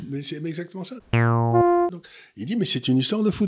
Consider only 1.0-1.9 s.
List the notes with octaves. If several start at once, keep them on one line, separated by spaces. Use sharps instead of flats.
A#2
F4